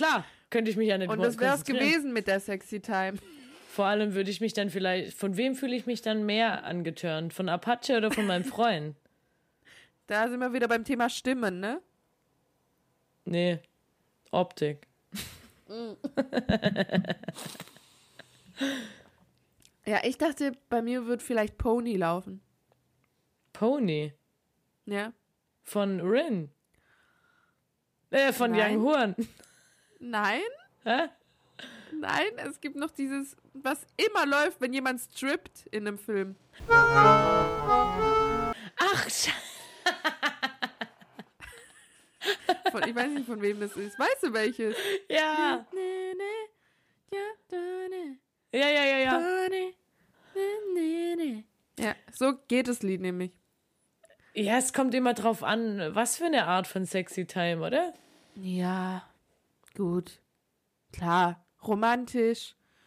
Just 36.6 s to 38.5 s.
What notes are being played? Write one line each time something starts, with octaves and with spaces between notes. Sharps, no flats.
C#3 A#4
C#3
G#4
G#3 A4
E3
D3
D3
B3 G#4
F#3
C#3 A4
C#3
A#3